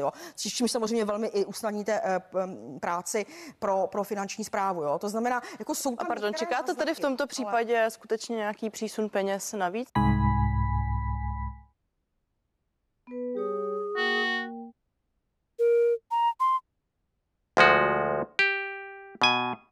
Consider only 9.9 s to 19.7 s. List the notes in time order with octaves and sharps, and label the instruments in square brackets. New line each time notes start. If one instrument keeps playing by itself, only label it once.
[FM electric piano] C2 G#2 G#5 B5 B6
[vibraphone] B3 B4
[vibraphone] G3 G4 C#5 [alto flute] G#4
[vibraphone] A#3 A#4 G5 [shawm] F#4
[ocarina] A#4
A#5
C6
[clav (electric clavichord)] D2 F3 G#3 F#4
G4
B2 G#5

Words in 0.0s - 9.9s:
Jo. S čím samozřejmě velmi i usnadníte eh, práci pro, pro finanční zprávu. Jo. To znamená, jako jsou tam A pardon, čekáte tady v tomto případě ale... skutečně nějaký přísun peněz navíc?